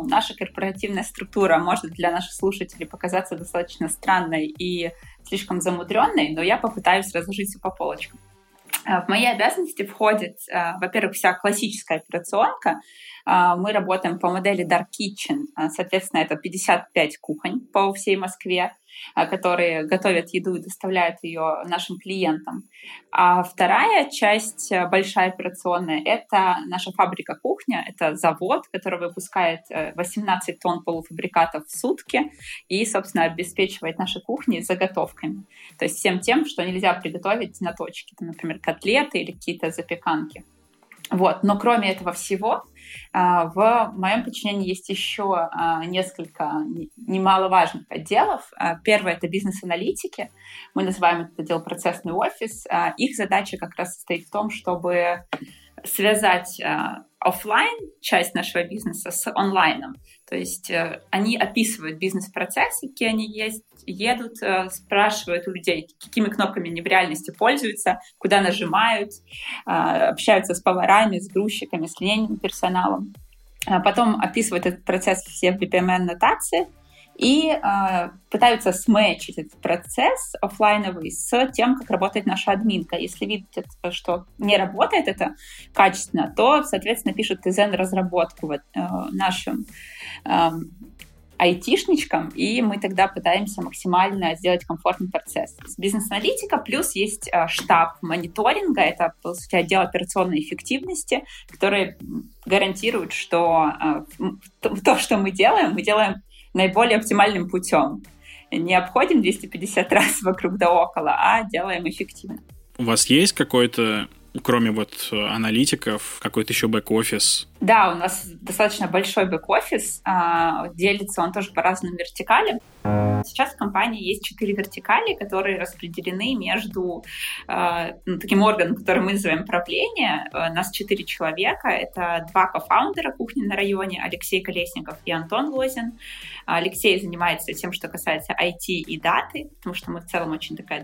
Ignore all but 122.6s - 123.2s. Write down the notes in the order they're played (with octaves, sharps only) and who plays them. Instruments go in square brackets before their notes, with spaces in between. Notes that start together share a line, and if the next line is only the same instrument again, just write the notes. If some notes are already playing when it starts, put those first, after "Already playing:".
[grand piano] G#2 [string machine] C4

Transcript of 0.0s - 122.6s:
наша корпоративная структура может для наших слушателей показаться достаточно странной и слишком замудренной, но я попытаюсь разложить все по полочкам. А, в мои обязанности входит, а, во-первых, вся классическая операционка. Мы работаем по модели Dark Kitchen, соответственно, это 55 кухонь по всей Москве. А, которые готовят еду и доставляют ее нашим клиентам. А вторая часть, э, большая операционная, это наша фабрика кухня. Это завод, который выпускает 18 э, тонн полуфабрикатов в сутки и, собственно, обеспечивает наши кухни заготовками. То есть всем тем, что нельзя приготовить на точке. Там, например, котлеты или какие-то запеканки. Вот. Но кроме этого всего, а, в моем подчинении есть еще а, несколько немаловажных отделов. А, первое— это бизнес-аналитики. Мы называем этот отдел процессный офис. Их задача как раз состоит в том, чтобы связать офлайн часть нашего бизнеса с онлайном. То есть э, они описывают бизнес-процессы, какие они есть, едут, э, спрашивают у людей, какими кнопками они в реальности пользуются, куда нажимают, э, общаются с поварами, с грузчиками, с линейным персоналом. А потом описывают этот процесс все в BPMN-нотации, и э, пытаются сметчить этот процесс офлайновый с тем, как работает наша админка. Если видят, что не работает это качественно, то, соответственно, пишут ТЗН-разработку вот, э, нашим э, айтишничкам, и мы тогда пытаемся максимально сделать комфортный процесс. Бизнес-аналитика плюс есть э, штаб мониторинга, это, по сути, отдел операционной эффективности, который гарантирует, что э, то, что мы делаем, мы делаем наиболее оптимальным путем. Не обходим 250 раз вокруг да около, а делаем эффективно. У вас есть какой-то кроме вот э, аналитиков, какой-то еще бэк-офис? Да, у нас достаточно большой бэк-офис, а, делится он тоже по разным вертикалям.